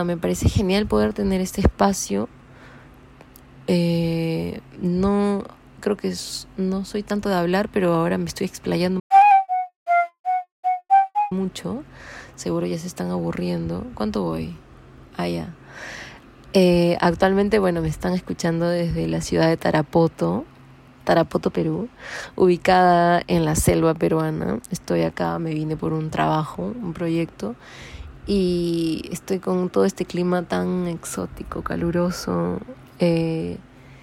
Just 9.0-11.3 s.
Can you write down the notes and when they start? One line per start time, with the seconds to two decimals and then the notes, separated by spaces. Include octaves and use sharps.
9.12 G5
9.22 G#5
9.31 G5
9.49 F#5
9.88 F5
10.26 F#5
10.64 F#5
10.90 G5
11.16 G#5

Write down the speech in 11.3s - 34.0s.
mucho. Seguro ya se están aburriendo. ¿Cuánto voy? Ah, ya. Eh, actualmente, bueno, me están escuchando desde la ciudad de Tarapoto, Tarapoto, Perú, ubicada en la selva peruana. Estoy acá, me vine por un trabajo, un proyecto, y estoy con todo este clima tan exótico, caluroso, eh,